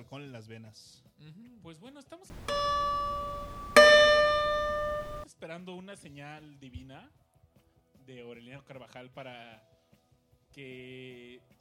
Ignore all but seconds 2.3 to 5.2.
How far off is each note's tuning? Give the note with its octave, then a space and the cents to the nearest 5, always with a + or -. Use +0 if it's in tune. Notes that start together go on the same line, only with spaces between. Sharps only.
D5 -30
D5 +30